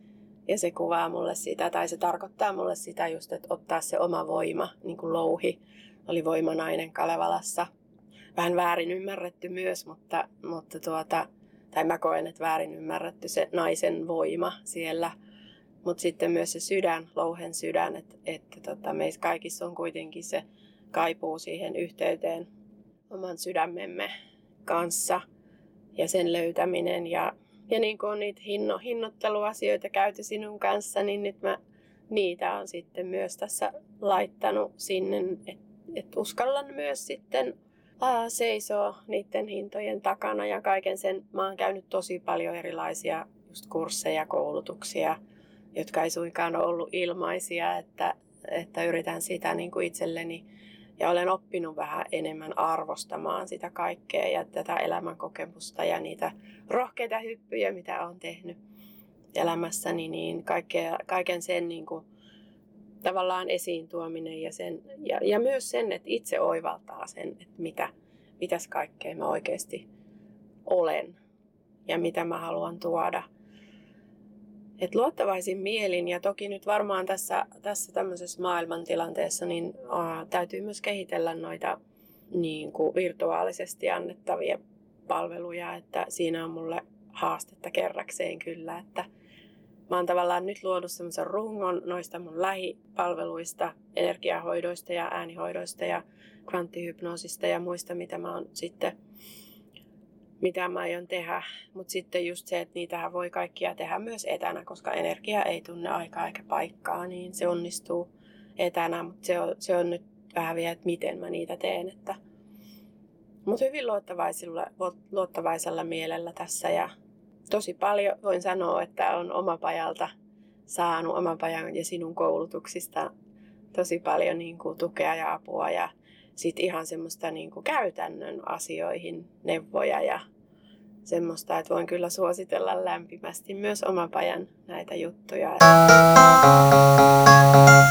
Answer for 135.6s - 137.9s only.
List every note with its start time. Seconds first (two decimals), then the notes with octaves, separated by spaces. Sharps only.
135.61 E3 C#5
135.89 E3 A#4
136.16 C4 C5
136.43 C#3
136.72 C#3
136.98 C#3
137.26 C#3 C#5
137.54 C#3
137.67 F5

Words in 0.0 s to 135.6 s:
Ja se kuvaa mulle sitä, tai se tarkoittaa mulle sitä just, että ottaa se oma voima, niin kuin louhi oli voimanainen Kalevalassa. Vähän väärin ymmärretty myös, mutta, mutta tuota, tai mä koen, että väärin ymmärretty se naisen voima siellä. Mutta sitten myös se sydän, louhen sydän, että, että tota, meissä kaikissa on kuitenkin se kaipuu siihen yhteyteen oman sydämemme kanssa ja sen löytäminen ja ja niin kuin niitä hinno, hinnoitteluasioita käyty sinun kanssa, niin nyt mä niitä on sitten myös tässä laittanut sinne, että et uskallan myös sitten aa, seisoo niiden hintojen takana ja kaiken sen. Mä oon käynyt tosi paljon erilaisia just kursseja, koulutuksia, jotka ei suinkaan ole ollut ilmaisia, että, että yritän sitä niin kuin itselleni ja olen oppinut vähän enemmän arvostamaan sitä kaikkea ja tätä elämänkokemusta ja niitä rohkeita hyppyjä, mitä olen tehnyt elämässäni, niin kaikkea, kaiken sen niin kuin, tavallaan esiin tuominen ja, sen, ja, ja myös sen, että itse oivaltaa sen, että mitä, mitäs kaikkea mä oikeasti olen ja mitä mä haluan tuoda– et luottavaisin mielin ja toki nyt varmaan tässä, tässä tämmöisessä maailmantilanteessa niin aa, täytyy myös kehitellä noita niin kuin virtuaalisesti annettavia palveluja, että siinä on mulle haastetta kerrakseen kyllä, että mä oon tavallaan nyt luonut semmoisen rungon noista mun lähipalveluista, energiahoidoista ja äänihoidoista ja kvanttihypnoosista ja muista, mitä mä oon sitten mitä mä aion tehdä. Mutta sitten just se, että niitähän voi kaikkia tehdä myös etänä, koska energia ei tunne aikaa eikä paikkaa, niin se onnistuu etänä. Mutta se on, se on nyt vähän vielä, että miten mä niitä teen. Että... Mutta hyvin luottavaisella, luottavaisella mielellä tässä ja tosi paljon voin sanoa, että on oma pajalta saanut oman pajan ja sinun koulutuksista tosi paljon niin kuin, tukea ja apua ja sit ihan semmoista niin kuin käytännön asioihin neuvoja ja semmoista, että voin kyllä suositella lämpimästi myös oman pajan näitä juttuja.